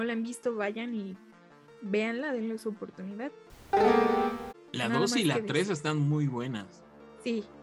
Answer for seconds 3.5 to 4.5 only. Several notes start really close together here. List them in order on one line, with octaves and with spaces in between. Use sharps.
G4 G#3 A4 B3 A#3